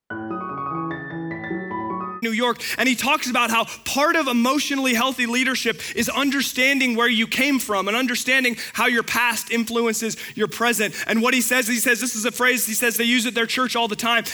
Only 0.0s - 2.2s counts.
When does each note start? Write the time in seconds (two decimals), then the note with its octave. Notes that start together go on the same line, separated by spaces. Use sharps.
0.10 A2 F#6
0.30 F#3 D#6
0.41 C#6
0.49 C#3 D#6
0.58 C#6
0.66 D#6
0.71 E3 C#6
0.90 C#3 A6
1.10 E3 A6
1.30 A2 B6
1.44 A6
1.50 F#3
1.70 A2 B5
1.80 B5
1.90 F#3 C#6
2.00 D#6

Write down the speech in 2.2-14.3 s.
New York, and he talks about how part of emotionally healthy leadership is understanding where you came from and understanding how your past influences your present. And what he says, he says, this is a phrase, he says they use at their church all the time.